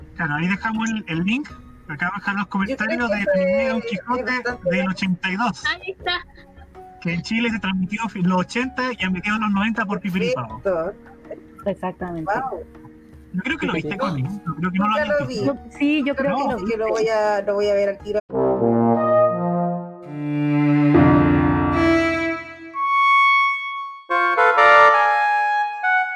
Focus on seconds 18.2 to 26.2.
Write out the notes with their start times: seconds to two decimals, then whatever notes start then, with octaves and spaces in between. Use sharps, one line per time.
18.32 C2
18.60 A#2
18.96 D#5
19.31 F3
20.08 D3
20.94 C2 F2
21.75 E4
22.76 C#6
24.10 F4 C5 C#6
24.37 A4 B4 F5
24.57 A4 D5 F5 A#5 D6
24.94 G#5
25.83 F#5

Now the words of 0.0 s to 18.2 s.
Claro, ahí dejamos el, link, acá bajan los comentarios primer Don Quijote del 82. Ahí está. Que en Chile se transmitió en los 80 y en mediados de los 90 por Pipiripao. Exactamente. Wow. Yo creo que lo viste conmigo. Yo creo que no lo, vi. sí, yo creo que, lo, que lo voy a lo voy a ver al tiro